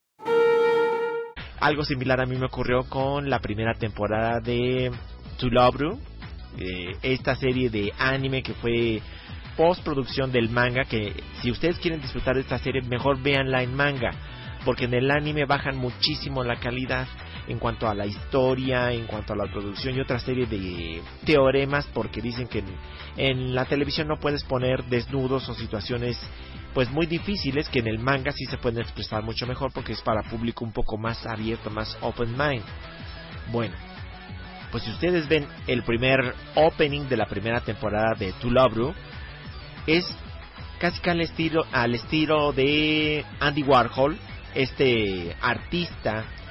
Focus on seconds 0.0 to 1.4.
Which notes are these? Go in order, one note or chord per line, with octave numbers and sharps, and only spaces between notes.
A4 A#4